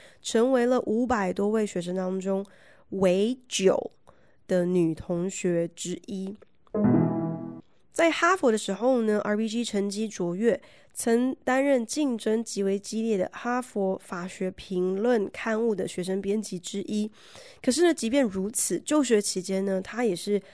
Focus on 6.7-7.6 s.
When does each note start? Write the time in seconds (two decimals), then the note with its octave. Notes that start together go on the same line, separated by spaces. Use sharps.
6.74 G#3
6.84 B2
6.93 E3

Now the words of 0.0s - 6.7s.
成为了五百多位学生当中唯九的女同学之一。